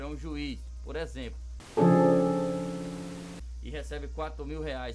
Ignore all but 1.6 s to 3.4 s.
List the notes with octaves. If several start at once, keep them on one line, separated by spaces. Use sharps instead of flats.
C#3 F3 C4 D4 G#4 A4